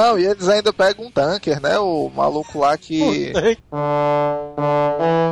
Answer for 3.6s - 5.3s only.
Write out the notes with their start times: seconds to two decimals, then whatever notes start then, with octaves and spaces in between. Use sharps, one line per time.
3.74 D3
4.58 D3
5.00 E3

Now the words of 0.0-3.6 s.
Não, e eles ainda pegam um tanker, né? O maluco lá que.